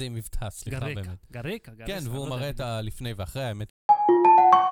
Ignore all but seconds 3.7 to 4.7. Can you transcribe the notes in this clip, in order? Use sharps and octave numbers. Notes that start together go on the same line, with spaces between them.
G#5
F4
A5
F#5
C#6